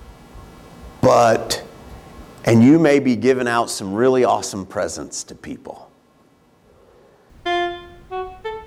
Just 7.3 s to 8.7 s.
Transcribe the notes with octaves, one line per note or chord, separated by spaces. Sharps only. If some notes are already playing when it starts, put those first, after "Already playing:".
F4
F#4
A4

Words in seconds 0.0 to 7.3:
But, and you may be giving out some really awesome presents to people.